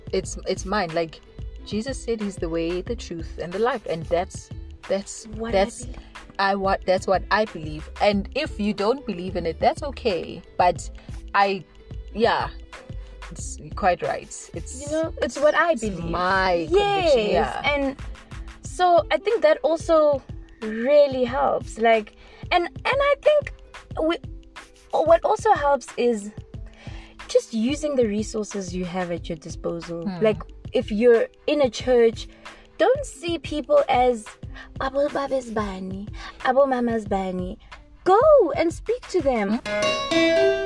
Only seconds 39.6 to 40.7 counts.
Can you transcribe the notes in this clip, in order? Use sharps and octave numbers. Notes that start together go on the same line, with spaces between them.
G#3
C#5
E4
G4